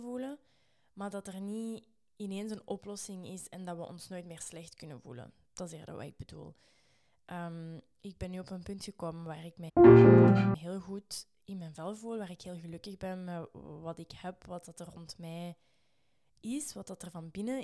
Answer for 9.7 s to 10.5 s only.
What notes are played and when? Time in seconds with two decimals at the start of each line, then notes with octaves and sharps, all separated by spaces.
9.77 F4
9.84 A#2 G4
10.04 F3 G#3
10.24 G3